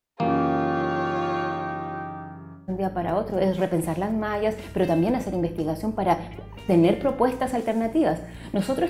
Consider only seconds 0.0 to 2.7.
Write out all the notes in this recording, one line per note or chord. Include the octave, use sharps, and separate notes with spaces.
F#2 C#3 E3 A#3 D#4 F4 G4 C#5